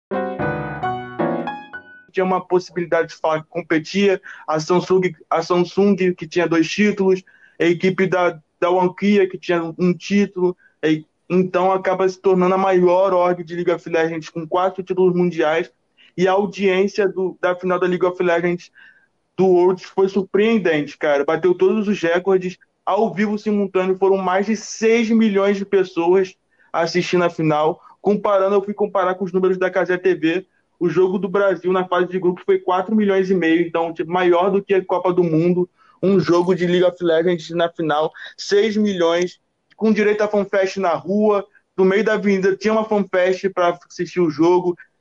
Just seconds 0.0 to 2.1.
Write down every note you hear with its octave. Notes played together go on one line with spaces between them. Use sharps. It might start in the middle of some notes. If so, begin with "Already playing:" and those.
G3 C4 F#4
C#2 D3 D#3 B4
B2 F#5 C#6 F#6
E3 F3 A#3 B3 C#4 D4
G#5
F#6